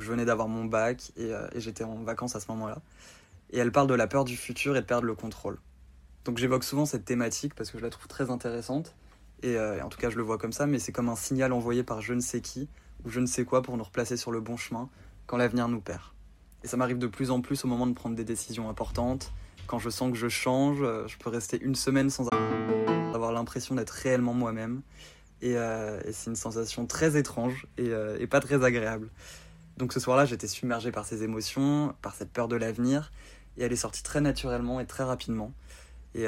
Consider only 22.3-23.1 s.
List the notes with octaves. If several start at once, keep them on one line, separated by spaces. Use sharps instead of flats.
A2 D6
A2
A3
E3 B5